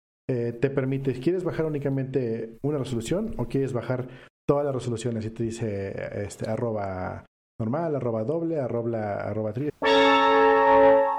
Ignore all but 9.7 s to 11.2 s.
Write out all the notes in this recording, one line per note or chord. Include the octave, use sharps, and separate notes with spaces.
C#4 A4 C#5 A5 A#5